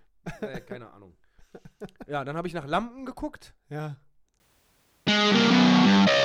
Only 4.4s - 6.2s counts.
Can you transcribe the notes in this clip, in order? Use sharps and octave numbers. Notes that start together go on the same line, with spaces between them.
G#3
G2 A#3
F#2 B2
G2
C#5 D#5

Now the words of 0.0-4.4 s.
Äh, keine Ahnung. Ja, dann habe ich nach Lampen geguckt, ja.